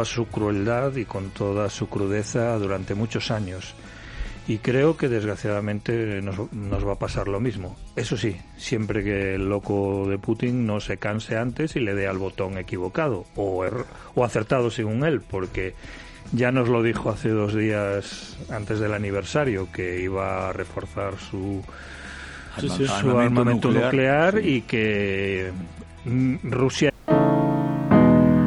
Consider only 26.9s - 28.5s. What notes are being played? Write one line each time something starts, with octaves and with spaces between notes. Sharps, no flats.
C#3 E3 A3 D#4
E2 B2 G#3 B3 D#4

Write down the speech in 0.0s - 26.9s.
su crueldad y con toda su crudeza durante muchos años. Y creo que desgraciadamente nos, nos va a pasar lo mismo. Eso sí, siempre que el loco de Putin no se canse antes y le dé al botón equivocado o, er- o acertado según él, porque ya nos lo dijo hace dos días antes del aniversario que iba a reforzar su, su armamento nuclear, y que mm, Rusia